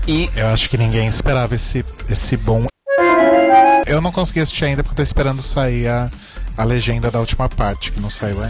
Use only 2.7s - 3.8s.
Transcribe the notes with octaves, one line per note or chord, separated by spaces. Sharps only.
C#5
F4 C5
E4
C#4 E5
E4 F5
G5
G#5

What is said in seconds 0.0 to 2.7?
E Eu acho que ninguém esperava esse, esse bom.